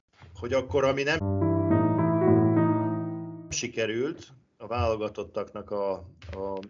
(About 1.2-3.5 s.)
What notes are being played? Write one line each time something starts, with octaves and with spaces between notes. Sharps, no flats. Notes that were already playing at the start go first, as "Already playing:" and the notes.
Already playing: G2
E3 E4
A2 D#4
E3 E4
F#4
A2 E4
E3 D#4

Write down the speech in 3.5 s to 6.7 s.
sikerült, a válogatottaknak a, a